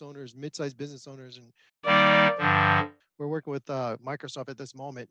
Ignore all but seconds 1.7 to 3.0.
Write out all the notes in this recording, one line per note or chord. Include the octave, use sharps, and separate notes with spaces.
D#3 G3 A#3 D#4 D5
G2 D3 F3